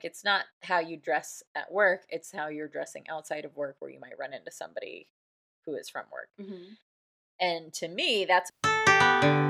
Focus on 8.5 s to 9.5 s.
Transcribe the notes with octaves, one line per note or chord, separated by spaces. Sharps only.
A4
G4
B3
D3